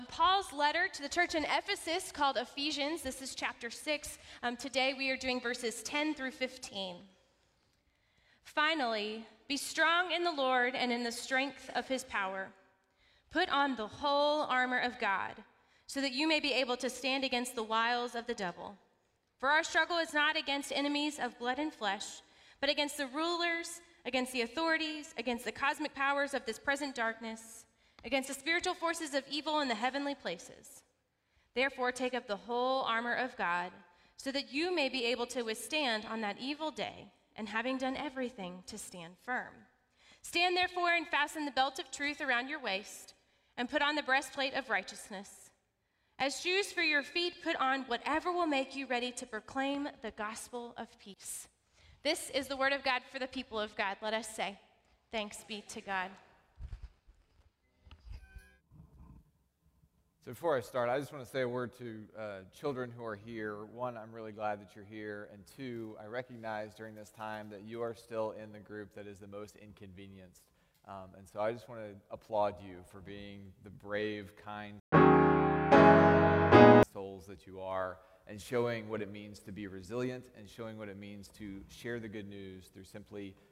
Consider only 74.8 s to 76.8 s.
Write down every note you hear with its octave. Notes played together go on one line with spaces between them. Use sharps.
D#2 D#3 F#3 C#4 G#4
F#1 F#2 E3 G#3 C#4
A#2 G#3 B3 D#4 G#4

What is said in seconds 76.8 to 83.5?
souls that you are and showing what it means to be resilient and showing what it means to share the good news through simply